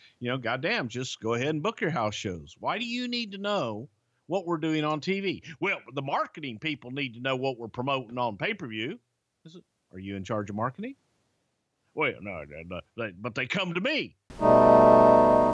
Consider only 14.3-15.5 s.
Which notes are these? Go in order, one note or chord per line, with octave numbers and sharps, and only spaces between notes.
B2 G3 A3 D#4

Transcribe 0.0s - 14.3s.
you know, goddamn, just go ahead and book your house shows. Why do you need to know what we're doing on TV? Well, the marketing people need to know what we're promoting on pay per view. Are you in charge of marketing? Well, no, no, no, they- but they come to me.